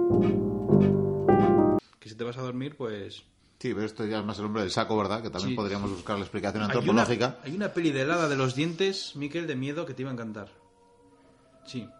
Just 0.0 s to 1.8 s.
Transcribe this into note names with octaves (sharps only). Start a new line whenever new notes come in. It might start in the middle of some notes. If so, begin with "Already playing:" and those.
Already playing: F4
A#1 G#2 G3
G1 G2 G3
A#1 G#2 G3 G4
F4
D#4